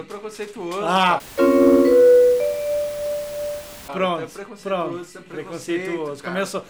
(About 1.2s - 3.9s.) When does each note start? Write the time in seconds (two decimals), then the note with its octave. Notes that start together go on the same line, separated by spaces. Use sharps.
1.38 C4 C#4 F4 A#4 C#5
1.85 B4
2.40 D5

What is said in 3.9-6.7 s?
pronto. Tá preconceituoso, pronto. é Preconceituoso. Começou.